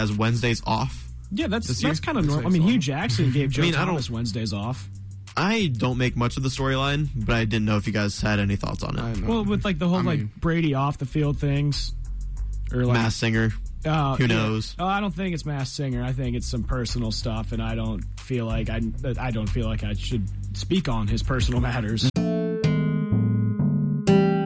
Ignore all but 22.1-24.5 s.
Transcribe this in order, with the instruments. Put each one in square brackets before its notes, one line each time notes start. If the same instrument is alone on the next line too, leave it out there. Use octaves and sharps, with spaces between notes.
[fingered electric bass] F3 A#3 D4 [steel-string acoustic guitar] A3
[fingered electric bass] D#3 G3 B3 [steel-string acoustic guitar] G#3
[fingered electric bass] A2 F#3 B3
D3 G3 A#3
[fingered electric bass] E3 A3 C4 [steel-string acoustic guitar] G3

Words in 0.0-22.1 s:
has Wednesdays off? Yeah, that's This year? that's kind of normal. I mean, Hue Jackson gave Joe I mean, I don't- Thomas Wednesdays off. I don't make much of the storyline, but I didn't know if you guys had any thoughts on it. Well, with like the whole I like mean- Brady off the field things, or like Mass singer. Uh, Who yeah. knows? Oh, I don't think it's Mass Singer. I think it's some personal stuff, and I don't feel like I. I don't feel like I should speak on his personal matters.